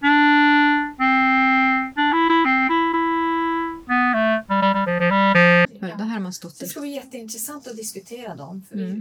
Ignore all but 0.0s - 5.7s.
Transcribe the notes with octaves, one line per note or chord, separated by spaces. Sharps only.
D4
C4
D4
E4
E4
C4
E4
E4
B3
A3
G3
G3
G3
F3
F3
G3
F3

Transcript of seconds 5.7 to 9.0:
Mm. Hulda Ja. Det ska bli jätteintressant att diskutera dem för vi Mm.